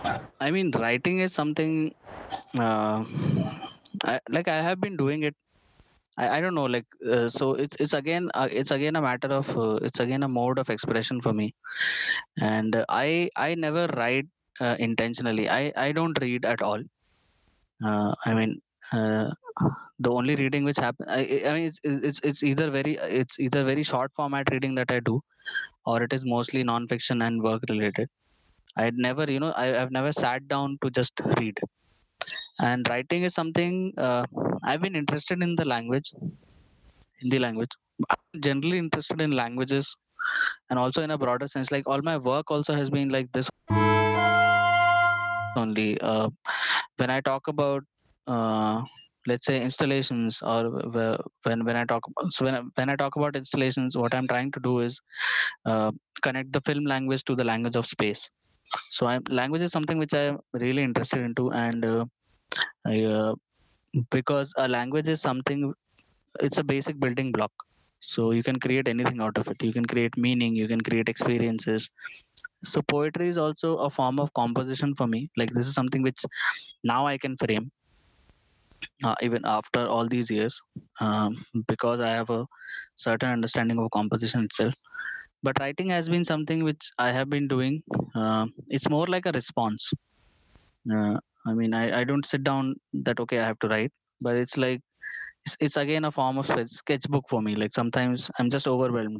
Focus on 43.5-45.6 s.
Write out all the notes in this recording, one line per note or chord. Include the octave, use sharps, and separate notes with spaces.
G#2 E4 A4
F5 C6